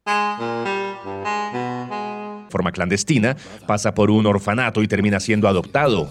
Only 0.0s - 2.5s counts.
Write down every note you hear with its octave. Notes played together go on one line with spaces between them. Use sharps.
G#3
A#2
G3
G2
G#3
B2
G#3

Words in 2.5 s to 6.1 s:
forma clandestina, pasa por un orfanato y termina siendo adoptado